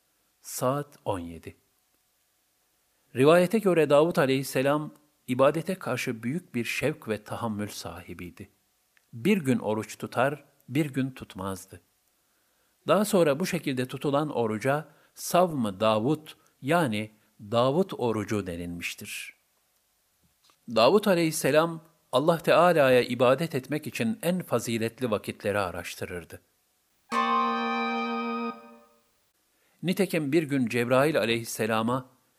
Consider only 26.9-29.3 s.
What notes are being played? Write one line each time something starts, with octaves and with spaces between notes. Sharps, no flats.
A#3 C5 D5 G5 C#6 D#6